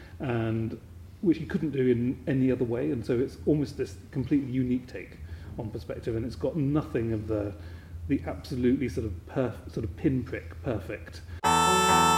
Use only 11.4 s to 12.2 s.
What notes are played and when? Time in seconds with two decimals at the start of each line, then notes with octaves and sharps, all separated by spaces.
11.44 E2 A4
11.66 F#3
11.89 E2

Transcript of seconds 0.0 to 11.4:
And which he couldn't do in any other way, and so it's almost this completely unique take on perspective, and it's got nothing of the the absolutely sort of perf- sort of pinprick perfect